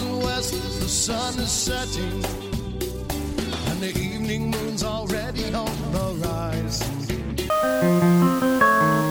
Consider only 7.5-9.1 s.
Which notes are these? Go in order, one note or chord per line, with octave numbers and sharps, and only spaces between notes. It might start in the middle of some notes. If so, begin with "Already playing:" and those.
Already playing: D#5
C4
F3
F3
C4
C4
A3 C#5
D#3